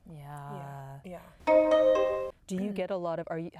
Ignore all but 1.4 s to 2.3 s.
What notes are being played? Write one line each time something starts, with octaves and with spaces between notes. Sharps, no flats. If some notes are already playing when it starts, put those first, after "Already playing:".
D#4 C5
C5
D#5
C5
G4 C5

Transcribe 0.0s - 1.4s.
Yeah. yeah, yeah.